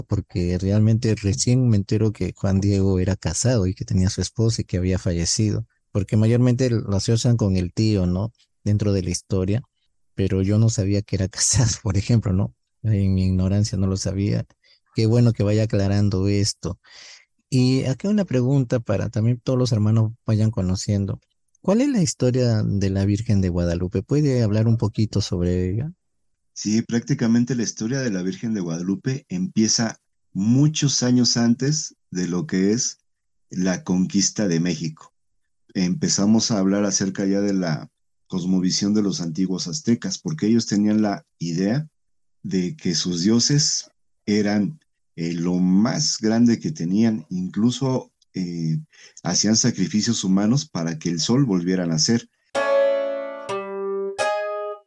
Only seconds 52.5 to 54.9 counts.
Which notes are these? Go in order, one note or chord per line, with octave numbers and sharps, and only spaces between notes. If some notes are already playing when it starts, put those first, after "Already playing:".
A3 C#4 D4 F4
G3
G#4 B4 D#5 G#5